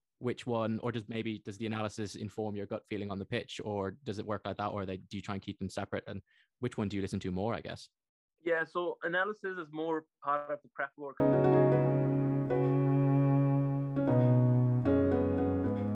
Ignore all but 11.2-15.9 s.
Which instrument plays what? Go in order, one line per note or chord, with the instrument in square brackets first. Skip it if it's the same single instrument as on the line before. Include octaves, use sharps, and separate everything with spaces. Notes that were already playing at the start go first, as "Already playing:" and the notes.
Already playing: [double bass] C#3 [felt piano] G#3 B3 C#4 D#4
[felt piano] C#4 F#4
F#4
D#4 G#4
F#4 B4
[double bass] C#3 [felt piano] F#4 B4
[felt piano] C#4
[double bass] B2 [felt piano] B3 D#4
[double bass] F#2 [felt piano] G#3 C#4
[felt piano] B3
B3
[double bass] G#2 [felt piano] B3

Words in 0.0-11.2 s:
Which one, or does maybe does the analysis inform your gut feeling on the pitch, or does it work like that, or they, do you try and keep them separate? And which one do you listen to more? I guess. Yeah, so analysis is more part of the prep work.